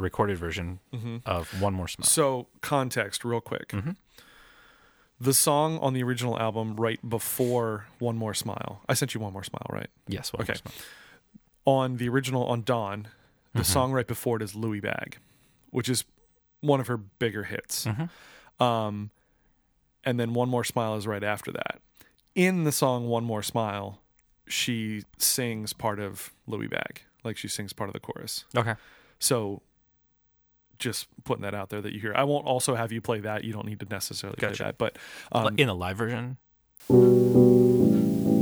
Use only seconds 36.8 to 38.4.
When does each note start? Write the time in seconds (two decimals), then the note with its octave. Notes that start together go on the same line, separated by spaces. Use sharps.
36.90 B2 G3 B3 F#4
37.34 B2 G3 B3 F#4
37.80 A2 E3 G3 C#4 G4
38.25 A2 E3 G3 C#4 G4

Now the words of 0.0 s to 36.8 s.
recorded version of One More Smile. So, context, real quick. The song on the original album, right before "One More Smile," I sent you "One More Smile," right? Yes. One Okay. On the original, on Dawn, the song right before it is "Louie Bag," which is one of her bigger hits. Um, and then "One More Smile" is right after that. In the song "One More Smile," she sings part of "Louie Bag," like she sings part of the chorus. Okay. So just putting that out there that you hear. I won't also have you play that. You don't need to necessarily Gotcha. play that. But um, In the live version.